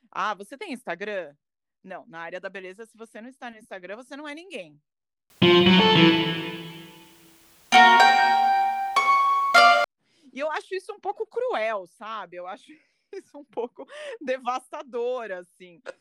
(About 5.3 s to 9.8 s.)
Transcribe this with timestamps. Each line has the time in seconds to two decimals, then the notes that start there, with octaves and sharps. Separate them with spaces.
5.43 F3
5.67 F#3
5.80 A4
5.96 E3
7.72 A#3 F#4 A#4
8.00 G5
8.96 C#6
9.54 D5 D#5 F5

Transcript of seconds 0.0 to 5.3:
Ah, você tem Instagram? Não, na área da beleza, se você não está no Instagram, você não é ninguém.